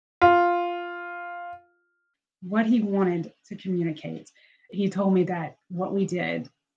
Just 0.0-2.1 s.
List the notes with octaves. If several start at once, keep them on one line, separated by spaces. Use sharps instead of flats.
F4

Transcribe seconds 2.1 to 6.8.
what he wanted to communicate. He told me that what we did